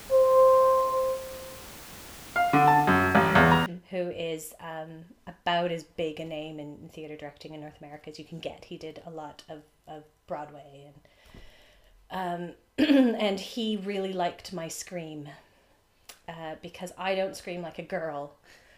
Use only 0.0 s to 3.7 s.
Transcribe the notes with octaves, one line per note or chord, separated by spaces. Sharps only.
C5
F5
D3
A5
F#2
A1
E2
A#5